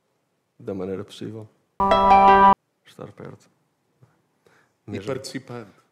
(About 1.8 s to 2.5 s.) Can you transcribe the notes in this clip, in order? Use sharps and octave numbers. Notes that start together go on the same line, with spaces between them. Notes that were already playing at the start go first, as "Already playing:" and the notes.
Already playing: G3
E5
G5
G4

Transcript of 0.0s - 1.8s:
da maneira possível,